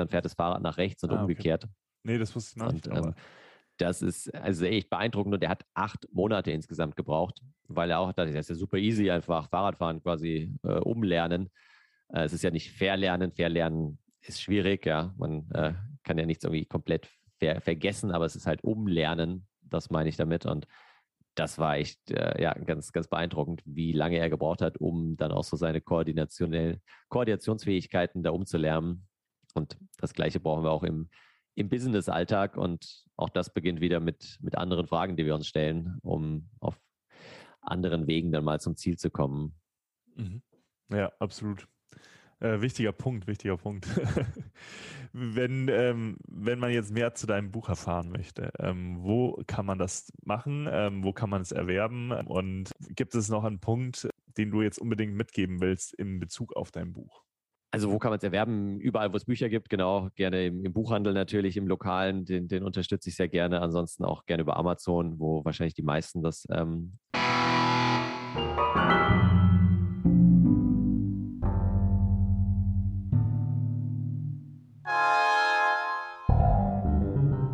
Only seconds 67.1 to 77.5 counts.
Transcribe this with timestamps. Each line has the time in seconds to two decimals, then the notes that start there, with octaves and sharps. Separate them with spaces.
67.14 B2 E3
68.35 D#1 A#4 F7
68.57 A#4 D5 A#5 B5 C#6 D#6
68.75 E1 F2 C#6 D6 F6 F#6
68.87 B1 A#2 G3 E6 B6 G7
69.08 A#1 F#2 F3
70.04 B1 F3 C4 D4
70.45 G#1 G3 B3 D4
71.42 F1 G2
73.12 A2 D3 A#3 B3
74.87 D#4 F4 A4 C5 G#5
76.28 D1
76.43 G1
76.58 G3
76.85 D2
77.01 G2
77.16 C#3
77.31 C3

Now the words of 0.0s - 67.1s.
dann fährt das Fahrrad nach rechts und ah, umgekehrt. Okay. Nee, das wusste ich nicht. Ähm, das ist also echt beeindruckend und der hat acht Monate insgesamt gebraucht, weil er auch dachte, das ist ja super easy, einfach Fahrradfahren quasi äh, umlernen. Äh, es ist ja nicht verlernen, verlernen ist schwierig, ja. Man äh, kann ja nichts irgendwie komplett ver vergessen, aber es ist halt umlernen, das meine ich damit. Und das war echt äh, ja, ganz, ganz beeindruckend, wie lange er gebraucht hat, um dann auch so seine Koordinationell Koordinationsfähigkeiten da umzulernen. Und das Gleiche brauchen wir auch im, im Business-Alltag. Und auch das beginnt wieder mit, mit anderen Fragen, die wir uns stellen, um auf anderen Wegen dann mal zum Ziel zu kommen. Mhm. Ja, absolut. Äh, wichtiger Punkt, wichtiger Punkt. wenn, ähm, wenn man jetzt mehr zu deinem Buch erfahren möchte, ähm, wo kann man das machen? Ähm, wo kann man es erwerben? Und gibt es noch einen Punkt, den du jetzt unbedingt mitgeben willst in Bezug auf dein Buch? Also wo kann man es erwerben? Überall, wo es Bücher gibt, genau. Gerne im, im Buchhandel natürlich, im Lokalen, den, den, unterstütze ich sehr gerne. Ansonsten auch gerne über Amazon, wo wahrscheinlich die meisten das ähm,